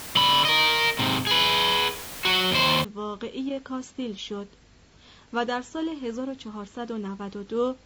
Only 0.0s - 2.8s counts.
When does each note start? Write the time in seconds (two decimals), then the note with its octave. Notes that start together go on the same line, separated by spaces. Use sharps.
0.17 D3 B5
0.45 A#4 D#5
0.99 G#2 C3
1.27 G#4 B4
2.25 F#3 F#4
2.51 D#2 C5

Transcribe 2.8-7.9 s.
واقعی کاستیل شد. و در سال 1492